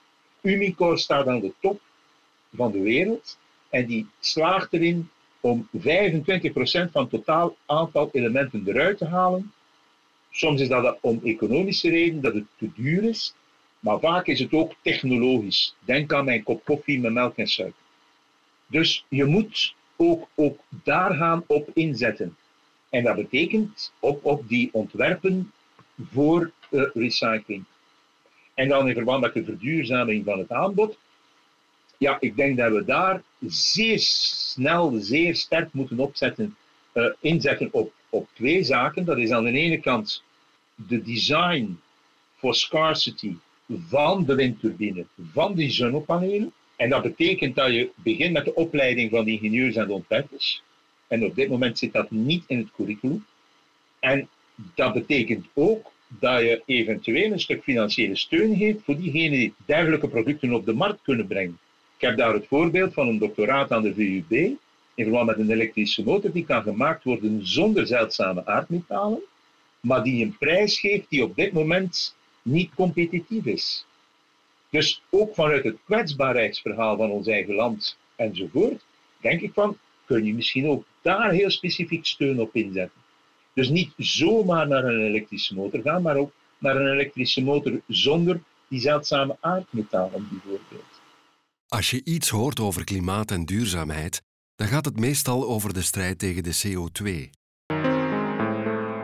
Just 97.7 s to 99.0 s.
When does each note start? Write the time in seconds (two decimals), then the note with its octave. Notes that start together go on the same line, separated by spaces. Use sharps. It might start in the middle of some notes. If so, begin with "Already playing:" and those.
Already playing: F#2 D#3
97.84 C4
98.12 G#3
98.39 A2
98.66 A3